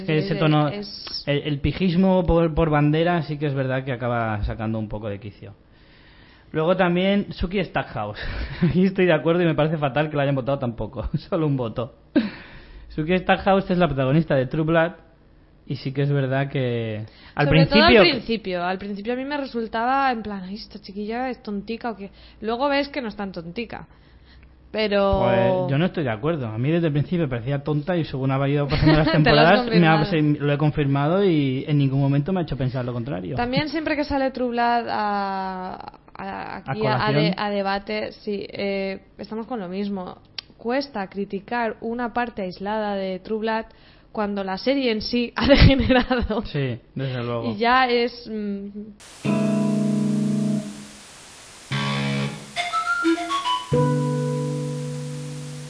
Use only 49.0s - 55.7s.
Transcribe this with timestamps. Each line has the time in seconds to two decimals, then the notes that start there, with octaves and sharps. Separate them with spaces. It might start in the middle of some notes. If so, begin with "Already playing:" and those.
49.25 D3 G#3 A#3 E4
51.71 C#2
52.57 F5
52.72 E6
52.85 F6
53.03 E4
53.16 F5
53.29 C#6
53.44 B5
53.72 D3 B3 B4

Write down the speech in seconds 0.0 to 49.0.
que ese tono, El, pijismo por, por, bandera sí que es verdad que acaba sacando un poco de quicio. Luego también Suki Stackhouse. Aquí estoy de acuerdo y me parece fatal que la hayan votado tampoco. Solo un voto. Suki Stackhouse es la protagonista de True Blood y sí que es verdad que al principio al principio al principio a mí me resultaba en plan esta chiquilla es tontica o que luego ves que no es tan tontica pero... Pues yo no estoy de acuerdo. A mí desde el principio me parecía tonta y según ha ido pasando las temporadas me lo he confirmado y en ningún momento me ha hecho pensar lo contrario. También siempre que sale True a, aquí a, debate, sí, eh, estamos con lo mismo. Cuesta criticar una parte aislada de True cuando la serie en sí ha degenerado. Sí, desde luego. Y ya es mm,